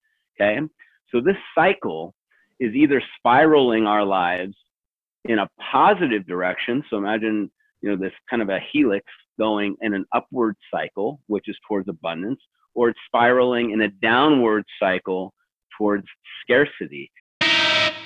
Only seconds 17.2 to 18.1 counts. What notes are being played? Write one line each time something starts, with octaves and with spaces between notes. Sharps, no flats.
D#4 E4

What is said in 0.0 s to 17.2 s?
Okay? So this cycle is either spiraling our lives in a positive direction. So imagine, you know, this kind of a helix going in an upward cycle, which is towards abundance, or it's spiraling in a downward cycle towards scarcity.